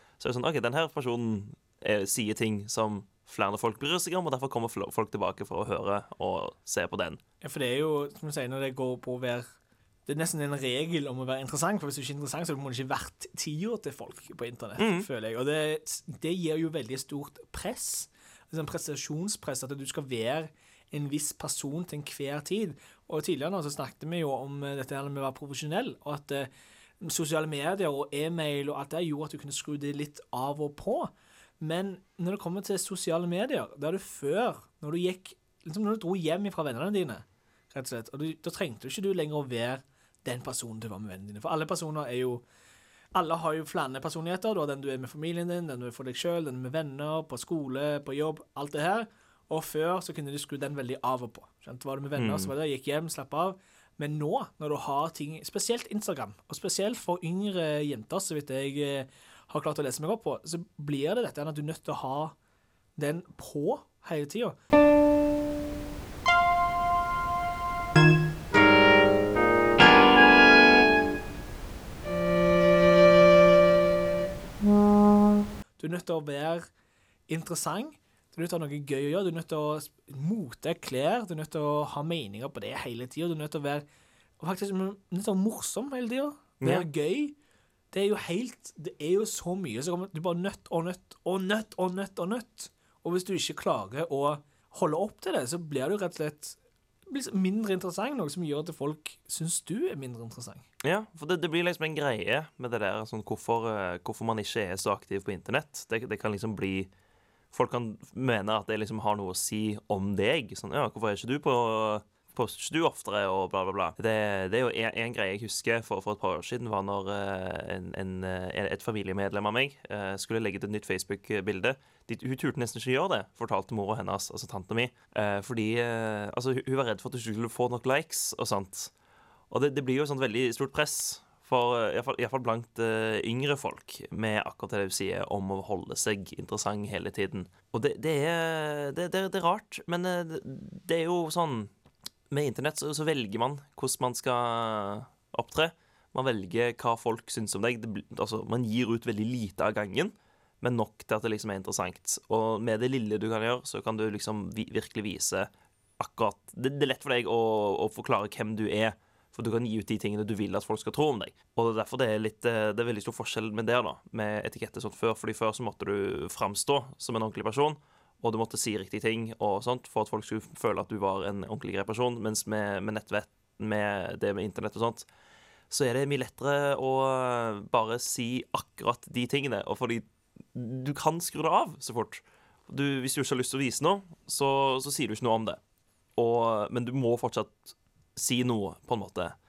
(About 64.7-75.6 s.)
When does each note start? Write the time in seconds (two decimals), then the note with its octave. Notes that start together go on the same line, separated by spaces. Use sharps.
64.73 D4
66.26 F5 C6
67.96 D#3 F4 G#6 E7
68.54 G#2 G3 A#4 C#5 F5
69.36 A#2 D#4
69.80 D#2 G3 B3 D4 F4 A#4 G#5
70.17 A3 G#5
72.07 F3 D5
74.61 G#3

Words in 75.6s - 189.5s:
Du er nødt til å være interessant. Du er nødt til å ha noe gøy å gjøre. Du er nødt til å mote klær. Du er nødt til å ha meninger på det hele tida. Du er nødt til å være faktisk nødt til å være morsom hele tida. Være Ja. gøy. Det er jo helt Det er jo så mye som kommer Du bare nødt og nødt og nødt og nødt og nødt. Og hvis du ikke klarer å holde opp til det, så blir du rett og slett blir mindre interessant, noe som gjør at folk syns du er mindre interessant. Ja, for det, det blir liksom en greie med det der sånn hvorfor, eh, hvorfor man ikke er så aktiv på internett. Det, det kan liksom bli Folk kan mene at det liksom har noe å si om deg. Sånn, ja, hvorfor er ikke du på Du oftere, og bla, bla, bla. Det, det er jo en, greie jeg husker for, for et par år siden, var når eh, en, en, eh, et familiemedlem av meg eh, skulle legge ut et nytt Facebook-bilde. Hun turte nesten ikke gjøre det, fortalte mora hennes, altså tanta mi. Fordi altså, hun- var redd for at hun ikke skulle få nok likes og sånt. Og det, det blir jo et sånt veldig stort press for iallfall blant uh, yngre folk med akkurat det du sier om å holde seg interessant hele tiden. Og det, det, er, det, det, er rart, men det er jo sånn Med internett så, så velger man hvordan man skal opptre. Man velger hva folk syns om deg. Det, altså, man gir ut veldig lite av gangen, men nok til at det liksom er interessant. Og med det lille du kan gjøre, så kan du liksom vi, virkelig vise akkurat det, det er lett for deg å, å forklare hvem du er. For du kan gi ut de tingene du vil at folk skal tro om deg. Og er derfor det er, litt, eh, det er veldig stor forskjell med det da, med etikette sånn før. Fordi før så måtte du framstå som en ordentlig person, og du måtte si riktige ting og sånt for at folk skulle føle at du var en ordentlig grei person. Mens med, med nettvett, med det med internett og sånt, så er det mye lettere å bare si akkurat de tingene. Og fordi du kan skru det av så fort. Du, hvis du ikke har lyst til å vise noe, så, så sier du ikke noe om det. Og, men du må fortsatt si noe, på en måte.